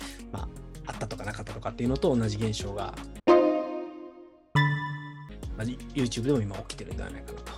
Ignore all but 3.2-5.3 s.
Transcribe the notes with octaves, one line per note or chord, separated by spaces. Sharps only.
C4 D#4 F4 C5 D#5
D3 B5 A6